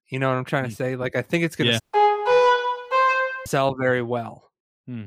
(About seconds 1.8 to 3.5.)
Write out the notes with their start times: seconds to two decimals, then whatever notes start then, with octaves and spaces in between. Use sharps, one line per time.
1.94 G#4
2.27 B4
2.92 C5